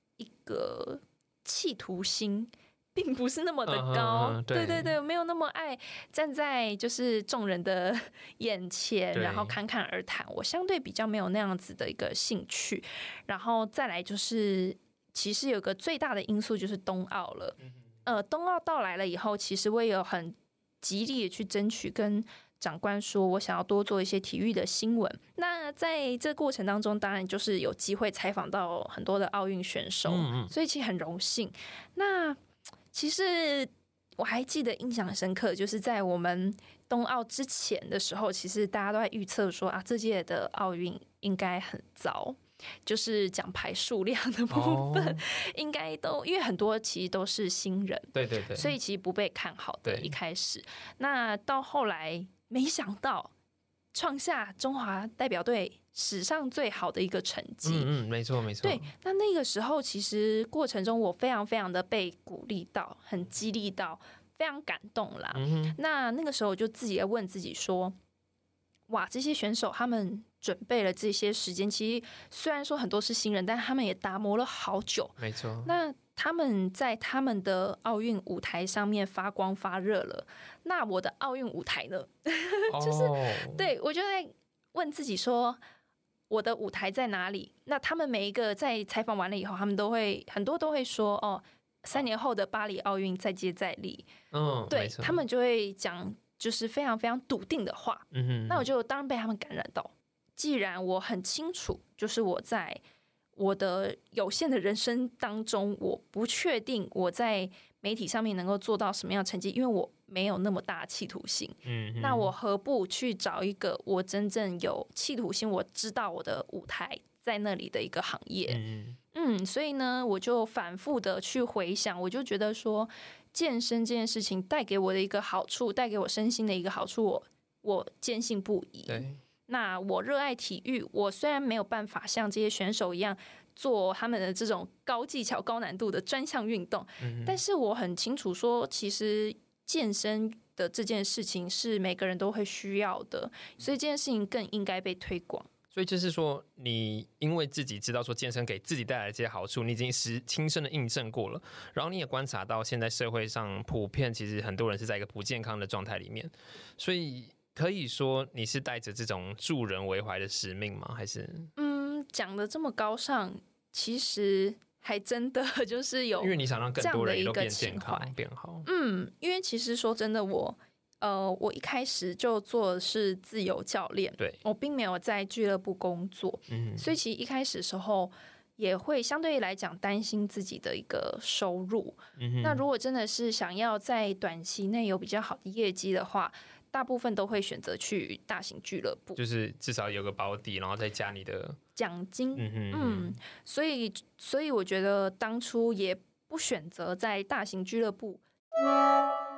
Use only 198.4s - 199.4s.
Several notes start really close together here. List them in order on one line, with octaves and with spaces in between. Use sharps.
E5 C#4 D5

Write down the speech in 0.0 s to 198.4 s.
一个企图心并不是那么的高，对对对，没有那么爱站在就是众人的眼前，然后侃侃而谈。我相对比较没有那样子的一个兴趣。然后再来就是，其实有个最大的因素就是冬奥了。呃，冬奥到来了以后，其实我也有很极力的去争取跟。长官说：“我想要多做一些体育的新闻。那在这过程当中，当然就是有机会采访到很多的奥运选手，所以其实很荣幸。那其实我还记得印象很深刻，就是在我们冬奥之前的时候，其实大家都在预测说啊，这届的奥运应该很糟，就是奖牌数量的部分应该都因为很多其实都是新人，对对对，所以其实不被看好的。一开始，那到后来。”没想到创下中华代表队史上最好的一个成绩。嗯嗯，没错没错。对，那那个时候其实过程中我非常非常的被鼓励到，很激励到，非常感动啦。那那个时候我就自己在问自己说：，哇，这些选手他们准备了这些时间，其实虽然说很多是新人，但他们也打磨了好久。没错。那他们在他们的奥运舞台上面发光发热了，那我的奥运舞台呢？就是对我就在问自己说，我的舞台在哪里？那他们每一个在采访完了以后，他们都会很多都会说，哦，三年后的巴黎奥运再接再厉。嗯，对他们就会讲，就是非常非常笃定的话。嗯哼，那我就当然被他们感染到。既然我很清楚，就是我在。我的有限的人生当中，我不确定我在媒体上面能够做到什么样的成绩，因为我没有那么大企图心。嗯，那我何不去找一个我真正有企图心，我知道我的舞台在那里的一个行业？嗯嗯，所以呢，我就反复的去回想，我就觉得说，健身这件事情带给我的一个好处，带给我身心的一个好处，我我坚信不疑。对。那我热爱体育，我虽然没有办法像这些选手一样做他们的这种高技巧、高难度的专项运动，但是我很清楚说，其实健身的这件事情是每个人都会需要的，所以这件事情更应该被推广。所以就是说，你因为自己知道说健身给自己带来这些好处，你已经实亲身的印证过了，然后你也观察到现在社会上普遍其实很多人是在一个不健康的状态里面，所以。可以说你是带着这种助人为怀的使命吗？还是嗯，讲的这么高尚，其实还真的 就是有，因为你想让更多人都变健康、变好。嗯，因为其实说真的，我呃，我一开始就做的是自由教练，对我并没有在俱乐部工作，嗯，所以其实一开始的时候也会相对来讲担心自己的一个收入。嗯，那如果真的是想要在短期内有比较好的业绩的话。大部分都会选择去大型俱乐部，就是至少有个保底，然后再加你的奖金。嗯嗯，所以所以我觉得当初也不选择在大型俱乐部，